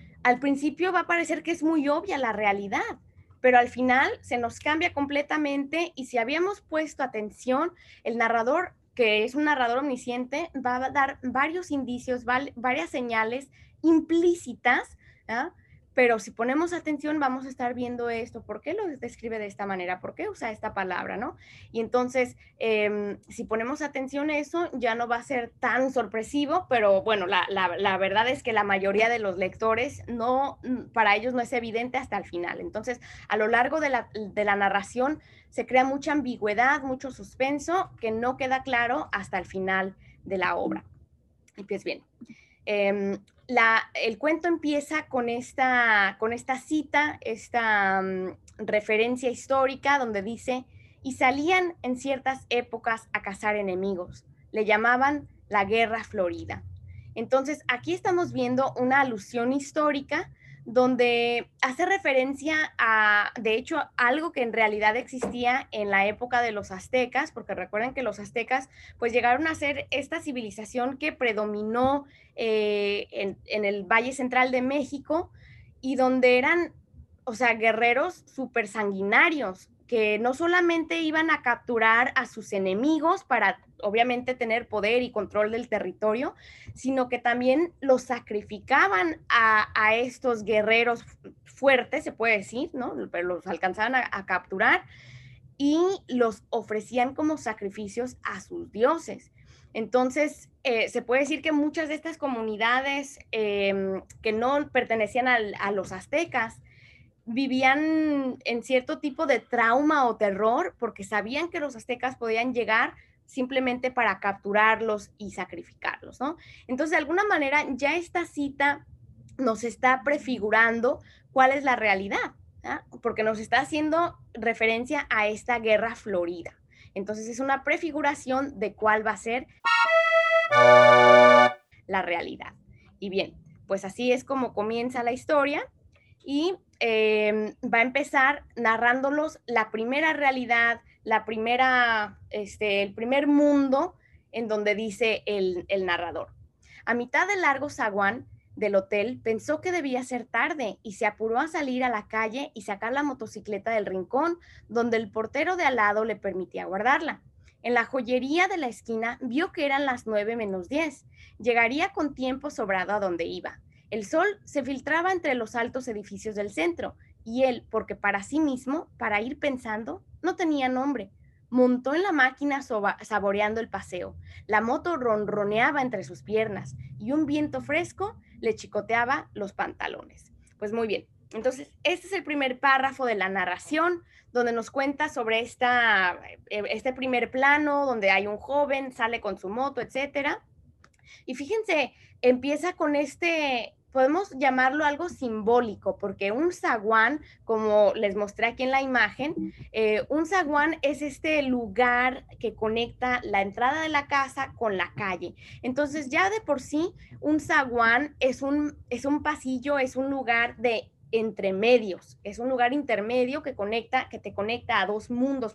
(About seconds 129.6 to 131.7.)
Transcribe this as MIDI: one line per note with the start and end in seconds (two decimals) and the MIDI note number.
129.66 129.84 82
129.66 129.84 85
129.66 129.84 88
129.66 129.84 89
129.86 130.45 76
130.51 131.46 47
130.51 131.46 74
130.51 131.46 78
130.51 131.46 86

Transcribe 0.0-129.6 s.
Al principio va a parecer que es muy obvia la realidad, pero al final se nos cambia completamente y si habíamos puesto atención, el narrador, que es un narrador omnisciente, va a dar varios indicios, varias señales implícitas ¿ah? Pero si ponemos atención vamos a estar viendo esto, ¿por qué lo describe de esta manera? ¿Por qué usa esta palabra? ¿no? Y entonces, em, si ponemos atención a eso, ya no va a ser tan sorpresivo, pero bueno, la, verdad es que la mayoría de los lectores no, para ellos no es evidente hasta el final. Entonces, a lo largo de la, de la narración se crea mucha ambigüedad, mucho suspenso, que no queda claro hasta el final de la obra. Y pues bien. Em, el cuento empieza con esta, con esta cita, esta mm, referencia histórica donde dice, y salían en ciertas épocas a cazar enemigos. Le llamaban la Guerra Florida. Entonces, aquí estamos viendo una alusión histórica donde hace referencia a, de hecho, algo que en realidad existía en la época de los aztecas, porque recuerden que los aztecas pues llegaron a ser esta civilización que predominó eh, en, en, el Valle Central de México y donde eran, o sea, guerreros súper sanguinarios, que no solamente iban a capturar a sus enemigos para obviamente tener poder y control del territorio, sino que también los sacrificaban a, estos guerreros fuertes, se puede decir, ¿no? Pero los alcanzaban a, capturar y los ofrecían como sacrificios a sus dioses. Entonces, eh, se puede decir que muchas de estas comunidades em, que no pertenecían a los aztecas, vivían en cierto tipo de trauma o terror porque sabían que los aztecas podían llegar simplemente para capturarlos y sacrificarlos, ¿no? Entonces, de alguna manera, ya esta cita nos está prefigurando cuál es la realidad, porque nos está haciendo referencia a esta guerra florida. Entonces es una prefiguración de cuál va a ser